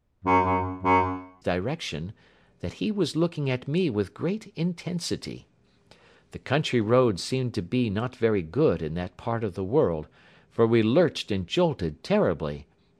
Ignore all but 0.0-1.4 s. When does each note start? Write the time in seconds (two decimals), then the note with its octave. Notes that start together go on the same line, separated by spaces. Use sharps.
0.25 F#2
0.44 F#2
0.83 F#2